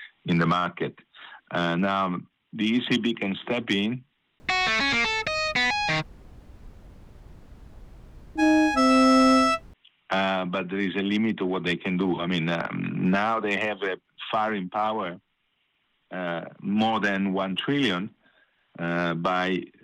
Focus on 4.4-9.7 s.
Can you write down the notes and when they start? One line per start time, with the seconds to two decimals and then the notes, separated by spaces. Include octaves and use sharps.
4.50 F#4
4.67 A3
4.80 C#4
4.92 A#3
5.05 A4
5.27 D#5
5.56 B3
5.70 G#5
5.89 D#3
8.38 D#4 G#5
8.76 C4 E5 E6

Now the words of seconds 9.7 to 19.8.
uh, but there is a limit to what they can do. I mean, um, now they have a firing power more than one trillion by